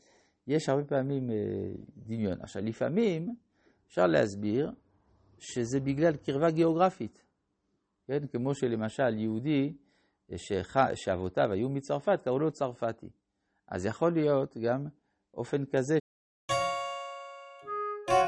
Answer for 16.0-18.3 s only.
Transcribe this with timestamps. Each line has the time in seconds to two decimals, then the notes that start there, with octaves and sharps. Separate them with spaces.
16.49 C#5 F5 A#5
17.64 G#4
18.08 F4 F#4 C#5